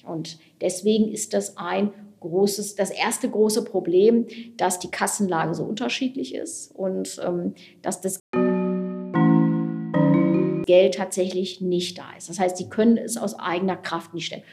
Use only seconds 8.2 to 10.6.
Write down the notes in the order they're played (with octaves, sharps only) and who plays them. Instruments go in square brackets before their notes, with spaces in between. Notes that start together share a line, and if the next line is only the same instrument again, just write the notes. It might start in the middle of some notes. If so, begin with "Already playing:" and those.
[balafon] F#3 B3 F#4
E3 A3 C#4 E4
D#3 F#3 C#4 D#4
E4
F#4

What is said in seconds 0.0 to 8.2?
Und deswegen ist das ein großes, das erste große Problem, dass die Kassenlage so unterschiedlich ist und ähm, dass das